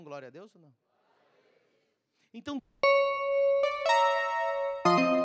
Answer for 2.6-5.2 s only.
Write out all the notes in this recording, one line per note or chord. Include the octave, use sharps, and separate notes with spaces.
C#5
D5
E5 A#5
F3 D#5 C6 D#6
C4 D#5